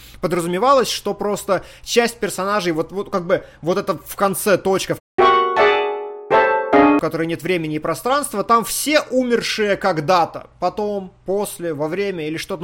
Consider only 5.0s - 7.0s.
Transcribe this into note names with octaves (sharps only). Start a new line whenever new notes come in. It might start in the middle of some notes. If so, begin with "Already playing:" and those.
F#4 G4 A#4 E5 F#5 C#6
G#4 D5 E5 F#5 A5
G4 A4 C5 C#5 E5 A5
C#4 D4 G#4 D#5 F5